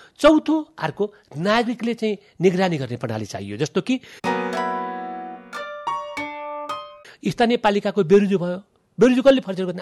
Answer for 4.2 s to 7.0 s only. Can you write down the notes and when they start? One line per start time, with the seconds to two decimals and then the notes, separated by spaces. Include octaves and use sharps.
4.24 F#3 A#3 B3 G#5 A#5 D#6
4.53 E4 F#4 B5
5.53 D5 D6 F6
5.87 A#5 C#6
6.17 D4 C#7
6.69 C6 D#6